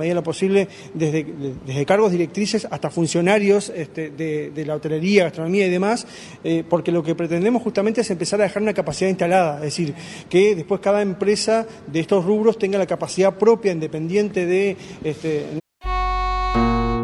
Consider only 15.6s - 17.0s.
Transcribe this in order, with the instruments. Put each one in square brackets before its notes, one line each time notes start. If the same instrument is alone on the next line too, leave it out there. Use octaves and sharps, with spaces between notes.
[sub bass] F#1 [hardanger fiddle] F#4
[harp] A#2